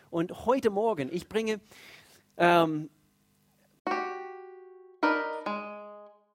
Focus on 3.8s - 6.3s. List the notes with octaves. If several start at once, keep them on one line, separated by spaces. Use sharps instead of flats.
F#4 G4
D4 D#4 A#4 B4
G#3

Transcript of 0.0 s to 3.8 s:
Und heute Morgen, ich bringe ähm,